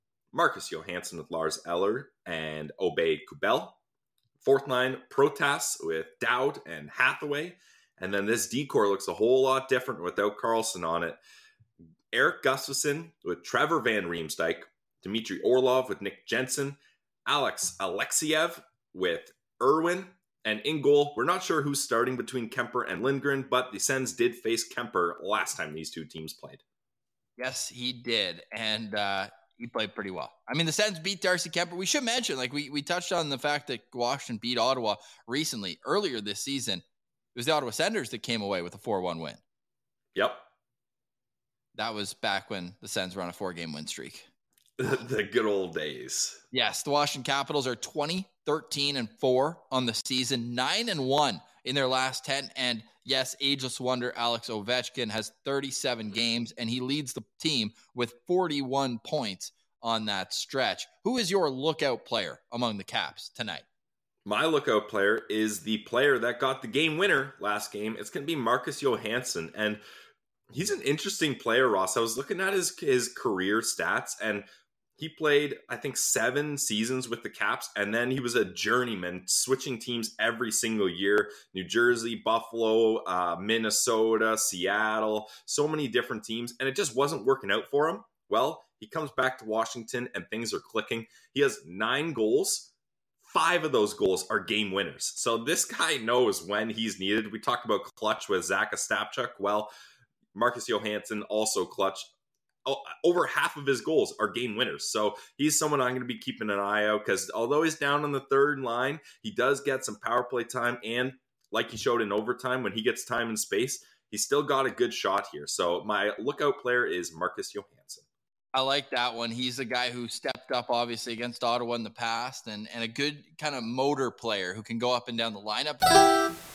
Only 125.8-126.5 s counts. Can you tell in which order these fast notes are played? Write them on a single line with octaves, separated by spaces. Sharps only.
F#5 E5 E4 G4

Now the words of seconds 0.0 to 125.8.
Marcus Johansson with Lars Eller and Aube-Kubel. Fourth line, Protas with Dowd and Hathaway. And then this D corps looks a whole lot different without Carlson on it. Erik Gustafsson with Trevor Van Riemsdyk, Dmitry Orlov with Nick Jensen, Alex Alexeyev with Irwin, And in goal, we're not sure who's starting between Kuemper and Lindgren, but the Sens did face Kuemper last time these two teams played. Yes, he did. And uh, he played pretty well. I mean, the Sens beat Darcy Kuemper. We should mention, like, we, we touched on the fact that Washington beat Ottawa recently, earlier this season. It was the Ottawa Senators that came away with a 4 1 win. Yep. That was back when the Sens were on a four game win streak. the good old days. Yes, the Washington Capitals are 20, 13, and 4 on the season, 9 and 1 in their last 10. And yes, ageless wonder Alex Ovechkin has 37 games and he leads the team with 41 points on that stretch. Who is your lookout player among the Caps tonight? My lookout player is the player that got the game winner last game. It's going to be Marcus Johansson. And he's an interesting player, Ross. I was looking at his, his career stats and he played, I think, seven seasons with the Caps, and then he was a journeyman, switching teams every single year New Jersey, Buffalo, uh, Minnesota, Seattle, so many different teams, and it just wasn't working out for him. Well, he comes back to Washington, and things are clicking. He has nine goals. Five of those goals are game winners. So this guy knows when he's needed. We talked about clutch with Zach Ostapchuk. Well, Marcus Johansson also clutch Oh, over half of his goals are game winners. So he's someone I'm going to be keeping an eye out because although he's down on the third line, he does get some power play time. And like he showed in overtime, when he gets time and space, he's still got a good shot here. So my lookout player is Marcus Johansson. I like that one. He's a guy who stepped up, obviously, against Ottawa in the past, and, and a good kind of motor player who can go up and down the lineup.